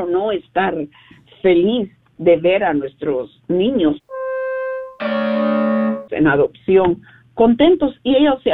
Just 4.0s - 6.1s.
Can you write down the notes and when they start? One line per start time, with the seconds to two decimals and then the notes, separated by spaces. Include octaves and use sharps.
4.12 C5
5.02 A3 C#5 D5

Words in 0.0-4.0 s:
no estar feliz de ver a nuestros niños